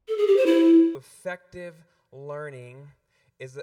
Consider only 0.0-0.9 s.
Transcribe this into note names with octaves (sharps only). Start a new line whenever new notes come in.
A4
G#4
G4
C5
E4